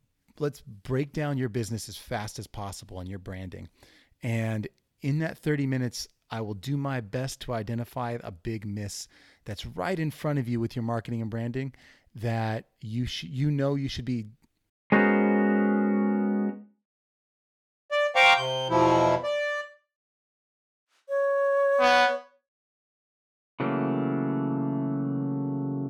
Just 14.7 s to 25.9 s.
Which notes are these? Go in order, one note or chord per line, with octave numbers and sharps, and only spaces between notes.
G#3 B3 C#4 F#4 A#4 C5
D5
C5 F5 G5 A#5 C#6 D6
C3 G6
E2 B2 F3 E4
D5
C#5
B3
C#3 E3 F#3 A3 A#3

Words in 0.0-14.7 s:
let's break down your business as fast as possible and your branding. And in that 30 minutes, I will do my best to identify a big miss that's right in front of you with your marketing and branding that you sh- you know you should be